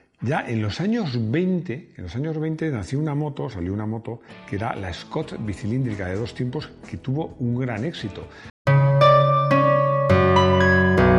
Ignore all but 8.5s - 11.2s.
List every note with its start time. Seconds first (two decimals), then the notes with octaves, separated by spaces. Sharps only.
8.67 C#3
9.01 D5
9.51 C#4
10.09 F#2
10.36 B5
10.60 G#6
10.97 B1